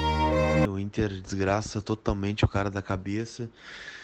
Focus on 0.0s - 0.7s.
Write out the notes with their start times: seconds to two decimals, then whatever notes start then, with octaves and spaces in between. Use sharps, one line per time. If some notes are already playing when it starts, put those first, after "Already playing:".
Already playing: D#2 D#3 A#4
0.32 C5